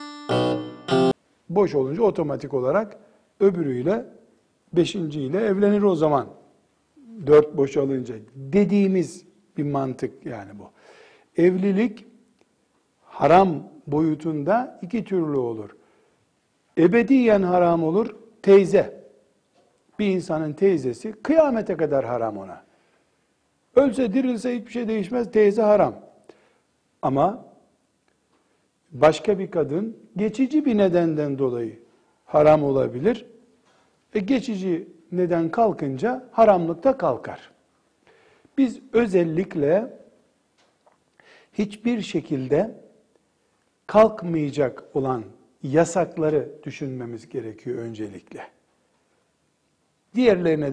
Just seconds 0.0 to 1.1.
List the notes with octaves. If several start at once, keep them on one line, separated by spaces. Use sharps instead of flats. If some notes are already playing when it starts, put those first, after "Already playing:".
Already playing: D4
B1 B2
C3 F3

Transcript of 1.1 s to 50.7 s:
Boş olunca otomatik olarak öbürüyle, beşinciyle evlenir o zaman. Dört boşalınca. Dediğimiz bir mantık yani bu. Evlilik haram boyutunda iki türlü olur. Ebediyen haram olur, teyze. Bir insanın teyzesi kıyamete kadar haram ona. Ölse dirilse hiçbir şey değişmez, teyze haram. Ama başka bir kadın geçici bir nedenden dolayı haram olabilir. E geçici neden kalkınca haramlıkta kalkar. Biz özellikle hiçbir şekilde kalkmayacak olan yasakları düşünmemiz gerekiyor öncelikle. Diğerlerine